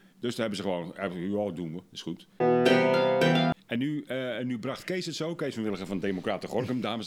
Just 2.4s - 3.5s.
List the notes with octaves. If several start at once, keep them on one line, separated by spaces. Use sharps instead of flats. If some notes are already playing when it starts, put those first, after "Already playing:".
Already playing: B2 E3 B3
C3 G3 B3 G5
F5
E3 B3 G5
F5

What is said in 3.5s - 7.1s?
En nu, en nu bracht Kees het zo, Kees van Willigen van Democraten Gorkum, dames